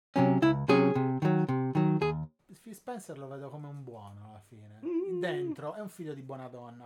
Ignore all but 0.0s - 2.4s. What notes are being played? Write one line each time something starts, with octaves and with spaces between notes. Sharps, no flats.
C3 F#3 C#4
C#2 E4
C3 F#3 C#4 G#4
C3
D#3 F#3
C3
D#3 F#3
D#2 G#4